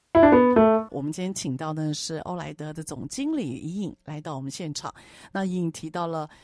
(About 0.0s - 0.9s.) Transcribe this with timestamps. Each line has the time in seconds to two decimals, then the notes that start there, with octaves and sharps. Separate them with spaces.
0.15 E4
0.23 D4
0.32 B3
0.56 A3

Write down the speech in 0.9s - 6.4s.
我们今天请到的是欧莱德的总经理尹颖来到我们现场。那尹颖提到了，